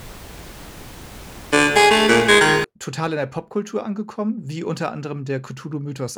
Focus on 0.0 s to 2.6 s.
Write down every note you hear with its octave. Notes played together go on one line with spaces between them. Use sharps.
D3
G#4
A3
A#2
G#3
D#3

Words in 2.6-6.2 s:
total in der Popkultur angekommen, wie unter anderem der Cthulhu-Mythos